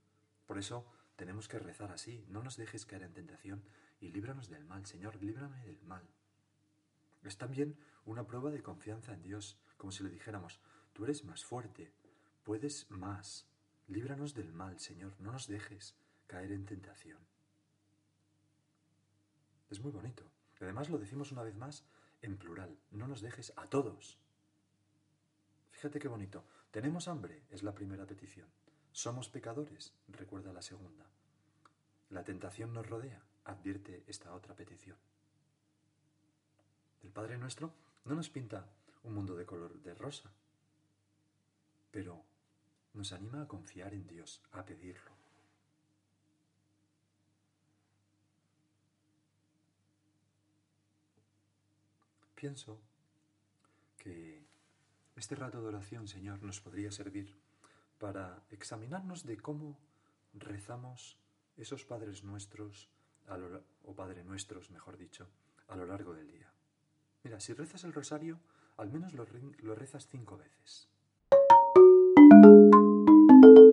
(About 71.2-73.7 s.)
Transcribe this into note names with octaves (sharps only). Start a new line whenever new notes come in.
C#5
A#5
F#4
D4
G#3
G#4
C6
D#4
C4
A4
A4